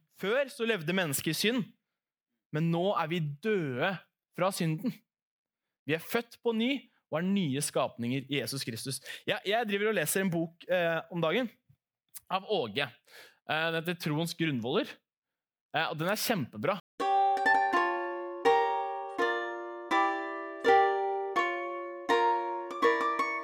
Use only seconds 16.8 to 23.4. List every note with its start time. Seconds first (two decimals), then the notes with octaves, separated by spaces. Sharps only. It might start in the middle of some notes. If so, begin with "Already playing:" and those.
17.00 G4 C#5 G5
17.37 G5
17.46 A5
17.54 G5
17.73 F4 C#5 A5
18.45 G4 A#4 C#5 A#5
19.18 F4 A#4 D5
19.91 E4 G4 D5 D6
20.64 G4 A#4 D5
21.36 F4 C#5 C#6
22.09 F4 A#4 C#5 A#5
22.71 D6
22.82 E4 A#4 D5 C#6
23.01 D6
23.19 C#6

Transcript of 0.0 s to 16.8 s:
Før så levde mennesket i synd, men nå er vi døde fra synden. Vi er født på ny og er nye skapninger i Jesus Kristus. Jeg, jeg driver og leser en bok eh, om dagen av Åge. Eh, den heter 'Troens grunnvoller'. Eh, og Den er kjempebra.